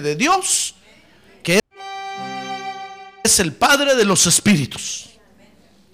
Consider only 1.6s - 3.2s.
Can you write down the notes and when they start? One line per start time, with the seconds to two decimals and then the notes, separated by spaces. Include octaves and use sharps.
1.76 G4 G5
2.16 C3 G3 C4